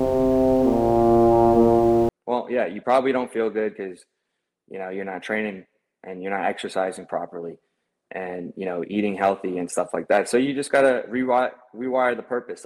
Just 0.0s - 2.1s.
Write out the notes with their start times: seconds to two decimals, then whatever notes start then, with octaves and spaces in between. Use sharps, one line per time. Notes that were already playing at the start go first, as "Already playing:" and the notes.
Already playing: C3
0.65 A#2
1.56 A#2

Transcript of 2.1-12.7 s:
Well, yeah, you probably don't feel good because you know you're not training and you're not exercising properly, and you know eating healthy and stuff like that. So you just gotta rewire rewire the purpose.